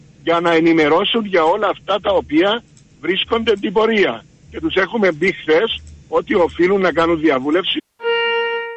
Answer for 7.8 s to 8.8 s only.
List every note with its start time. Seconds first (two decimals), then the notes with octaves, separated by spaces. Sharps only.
8.02 A#4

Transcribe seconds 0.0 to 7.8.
για να ενημερώσουν για όλα αυτά τα οποία βρίσκονται την πορεία. Και τους έχουμε μπει χθες ότι οφείλουν να κάνουν διαβούλευση.